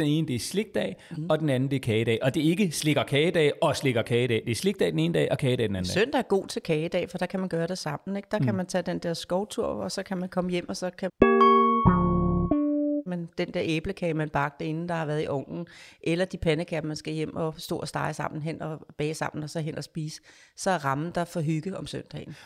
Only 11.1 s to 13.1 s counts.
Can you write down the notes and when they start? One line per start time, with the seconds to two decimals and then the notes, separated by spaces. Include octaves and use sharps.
11.22 A#3 G4
11.41 C#6
11.85 D1 D2 F3
12.51 D4